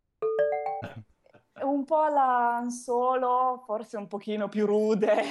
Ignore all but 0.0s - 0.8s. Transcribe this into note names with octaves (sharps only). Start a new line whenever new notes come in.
A4
D5
F#5
G5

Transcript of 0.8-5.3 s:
un po' la Solo, forse un pochino più rude,